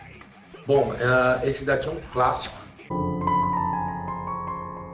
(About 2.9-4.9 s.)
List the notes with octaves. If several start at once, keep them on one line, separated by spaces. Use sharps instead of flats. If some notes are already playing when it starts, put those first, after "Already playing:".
Already playing: F#1 F2 D3 F3 B5
C6
B5
B5
A#5
A5
G#5
A#5
C6
C#6
C6
C6